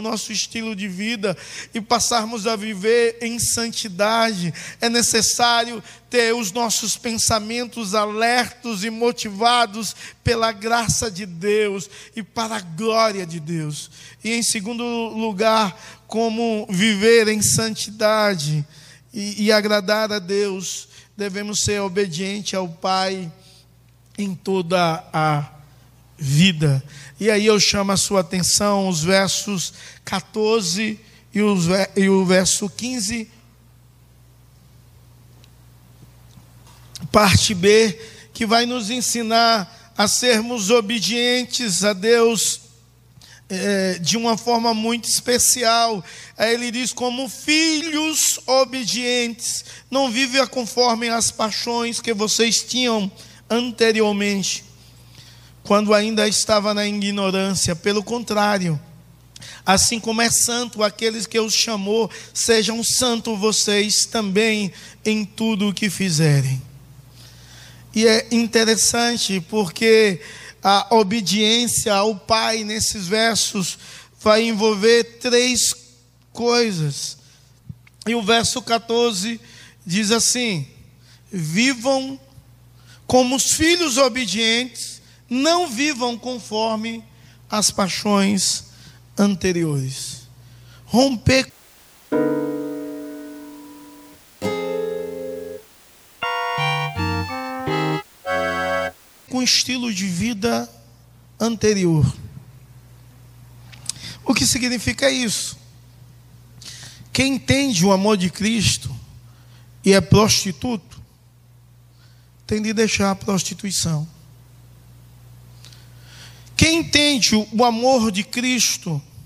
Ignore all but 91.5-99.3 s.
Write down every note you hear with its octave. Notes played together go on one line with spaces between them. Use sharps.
D3 B3 D#4 A#4
F2 C4 D#4 G#4 A4
B4 F5 A#5 C#6
D3 G5
F#2 F3 A#3 D#4 A#4 A5
C4 D6 C#7
D#3 G4 G#4 E5 A#5
F2 C#5 E5 F#5 G6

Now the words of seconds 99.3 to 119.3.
com o estilo de vida anterior. O que significa isso? Quem entende o amor de Cristo e é prostituto, tem de deixar a prostituição. Quem entende o amor de Cristo